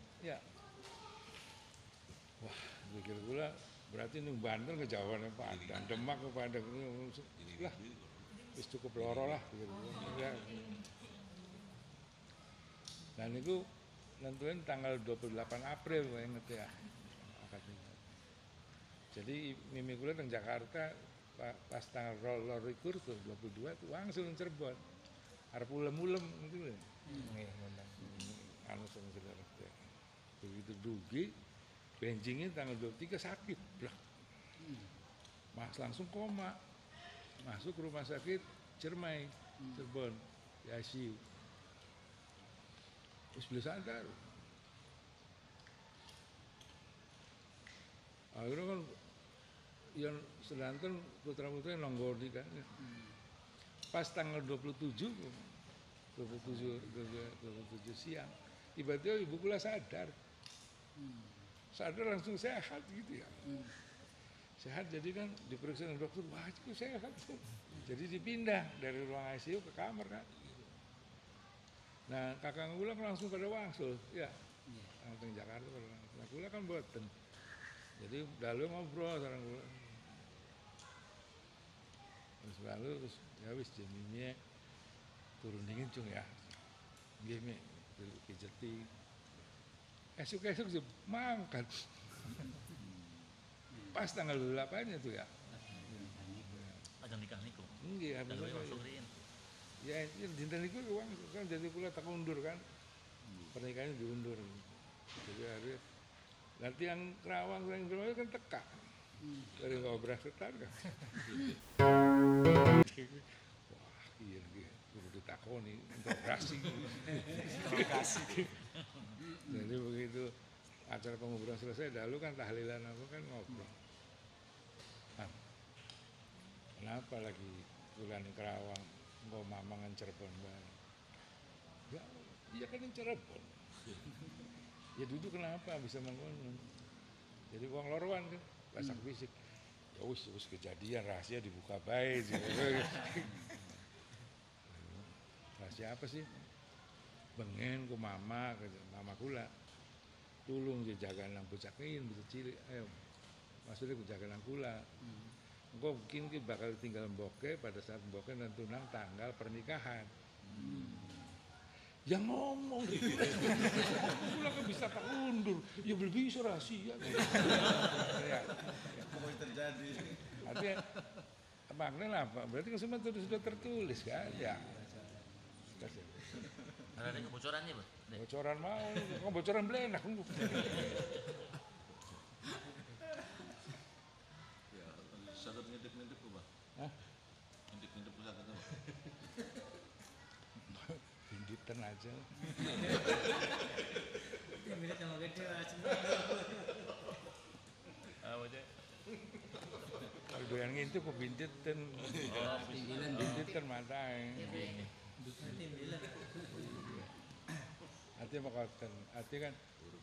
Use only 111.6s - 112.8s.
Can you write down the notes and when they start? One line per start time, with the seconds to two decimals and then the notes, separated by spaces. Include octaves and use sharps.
111.79 C#3
112.45 E3
112.55 C#3
112.65 B2 E3